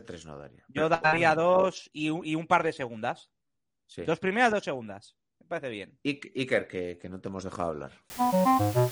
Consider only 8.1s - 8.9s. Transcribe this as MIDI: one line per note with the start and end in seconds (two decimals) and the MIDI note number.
8.19 8.28 59
8.32 8.44 54
8.45 8.54 60
8.59 8.69 44
8.75 8.84 47